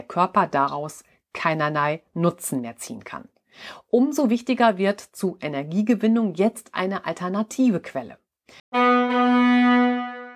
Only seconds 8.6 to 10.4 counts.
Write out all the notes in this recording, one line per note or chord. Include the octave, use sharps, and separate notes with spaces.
B3
B3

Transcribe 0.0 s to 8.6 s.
Körper daraus keinerlei Nutzen mehr ziehen kann. Umso wichtiger wird zu Energiegewinnung jetzt eine alternative Quelle.